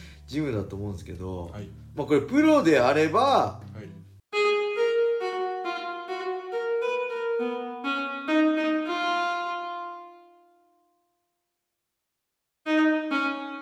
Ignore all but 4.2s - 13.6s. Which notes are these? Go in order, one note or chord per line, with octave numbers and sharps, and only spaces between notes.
G#4
A#4
F#4
F4
F#4
A#4
B4
A#4
B3
C#4
D#4
D#4
F4
D#4
C#4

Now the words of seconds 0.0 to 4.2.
ジムだと思うんですけど、はい。まあこれプロであればはい